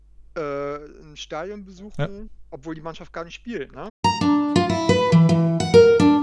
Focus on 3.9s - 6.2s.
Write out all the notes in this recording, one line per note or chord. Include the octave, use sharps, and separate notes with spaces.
A#5
D4
F4
E4
B4
E3
E3
F#5
A#4
D4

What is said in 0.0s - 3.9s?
äh, ein Stadion besuchen, ja. obwohl die Mannschaft gar nicht spielt, ne?